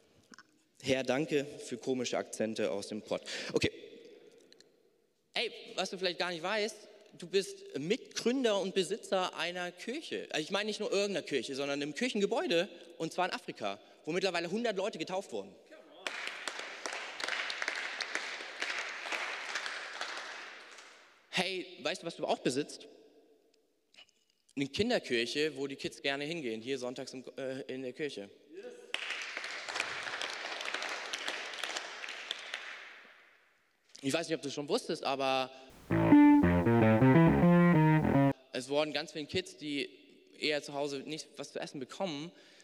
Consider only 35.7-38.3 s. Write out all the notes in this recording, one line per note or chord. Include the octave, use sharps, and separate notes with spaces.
A1
D4
F2
A#2
A2
C3
E3
C#2
F3
D#3
E1
C#3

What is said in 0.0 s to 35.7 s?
Herr, danke für komische Akzente aus dem Pott. Okay. Ey, was du vielleicht gar nicht weißt, du bist Mitgründer und Besitzer einer Kirche. Also ich meine nicht nur irgendeiner Kirche, sondern einem Kirchengebäude und zwar in Afrika, wo mittlerweile 100 Leute getauft wurden. Hey, weißt du, was du auch besitzt? Eine Kinderkirche, wo die Kids gerne hingehen, hier sonntags äh, in der Kirche. Ich weiß nicht, ob du es schon wusstest, aber